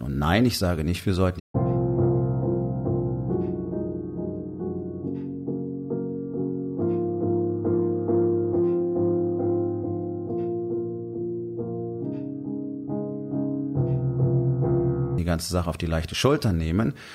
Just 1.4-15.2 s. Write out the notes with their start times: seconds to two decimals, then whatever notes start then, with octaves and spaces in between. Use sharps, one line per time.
1.54 C2 A#2 F3 C4 F4
1.98 C2 A#2 F3 C4 F4
2.42 C2 A#2 F3 C4 F4
2.85 C2 A#2 F3 C4 F4
3.28 F#2 F3 G#3 D#4 F#4
3.72 F#2 F3 G#3 D#4 F#4
4.16 F#2 F3 G#3 D#4 F#4
4.59 F#2 F3 G#3 D#4 F#4
5.03 C#3 F#3 A#3
5.46 C#3 F#3 A#3
5.90 C#3 F#3 A#3
6.33 C#3 F#3 A#3
6.77 G#2 F3 A#3 F4
7.20 G#2 F3 A#3 F4
7.64 G#2 F3 A#3 F4
8.08 G#2 F3 A#3 F4
8.52 G#2 F3 C4 F4
8.95 G#2 F3 C4 F4
9.39 G#2 F3 C4 F4
9.82 G#2 F3 C4 F4
10.26 A#2 F3 A#3 F4
10.70 A#2 F3 A#3 F4
11.13 A#2 F3 A#3 F4
11.57 A#2 F3 A#3 F4
12.00 C#3 G#3 D#4
12.44 C#3 G#3 D#4
12.88 C#3 G#3 D#4
13.31 C#3 G#3 D#4
13.75 C#2 C3 F3
14.18 C#2 C3 F3
14.62 C#2 C3 F3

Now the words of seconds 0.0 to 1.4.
Und nein, ich sage nicht, wir sollten